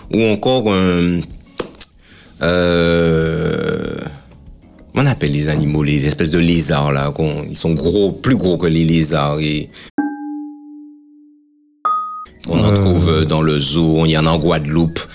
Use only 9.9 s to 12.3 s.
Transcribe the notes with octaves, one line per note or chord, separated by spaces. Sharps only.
D4
D#6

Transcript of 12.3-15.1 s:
on en trouve euh, dans le zoo, il y en a en Guadeloupe.